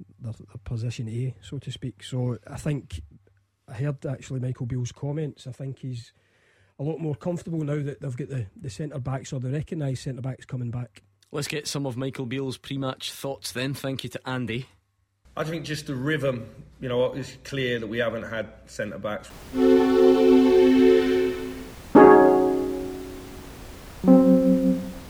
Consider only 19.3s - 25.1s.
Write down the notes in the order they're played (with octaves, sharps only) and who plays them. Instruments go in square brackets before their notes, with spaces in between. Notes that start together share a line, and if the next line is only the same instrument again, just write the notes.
[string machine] C4 F#4 A4
[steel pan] C#4 D#4 F#4 G#4 C#5
[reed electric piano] F#3 C4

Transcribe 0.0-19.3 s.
their, their position A, so to speak. So I think I heard actually Michael Beale's comments. I think he's a lot more comfortable now that they've got the, the centre backs or the recognised centre backs coming back. Let's get some of Michael Beale's pre match thoughts then. Thank you to Andy. I think just the rhythm, you know, it's clear that we haven't had centre backs,